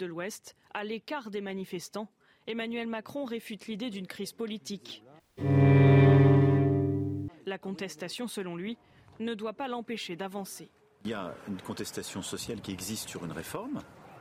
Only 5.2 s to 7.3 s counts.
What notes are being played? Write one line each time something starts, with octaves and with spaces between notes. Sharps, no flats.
G2 C#3 G3